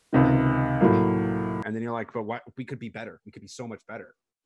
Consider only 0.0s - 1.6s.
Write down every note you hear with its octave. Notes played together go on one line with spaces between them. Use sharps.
C#2 C3 D#3
A2 F#3 A#3